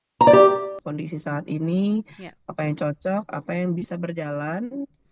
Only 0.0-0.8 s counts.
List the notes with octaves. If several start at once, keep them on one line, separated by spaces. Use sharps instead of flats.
A#5
D5
G4